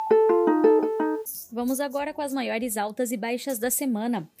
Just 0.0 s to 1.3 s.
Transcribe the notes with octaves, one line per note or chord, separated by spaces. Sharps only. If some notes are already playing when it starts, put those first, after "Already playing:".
Already playing: A5
A4
F4
D#4
A4
A4
D#4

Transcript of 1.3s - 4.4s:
Vamos agora com as maiores altas e baixas da semana.